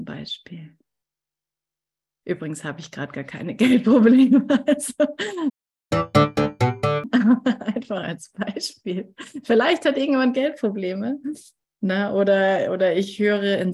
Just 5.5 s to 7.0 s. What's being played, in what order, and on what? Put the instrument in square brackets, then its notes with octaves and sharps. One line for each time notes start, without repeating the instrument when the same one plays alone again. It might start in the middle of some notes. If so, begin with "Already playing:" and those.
[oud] E2 E3
D2 D3
D2 D3
B2
D3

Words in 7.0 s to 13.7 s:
einfach als Beispiel. Vielleicht hat irgendjemand Geldprobleme. Ne? Oder, oder ich höre in